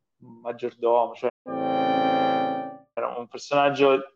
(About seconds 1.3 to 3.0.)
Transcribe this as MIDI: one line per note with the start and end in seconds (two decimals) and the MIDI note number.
1.48 2.79 33
1.48 2.79 49
1.48 2.79 60
1.48 2.79 74
1.48 2.79 79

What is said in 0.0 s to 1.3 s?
maggiordomo, cioè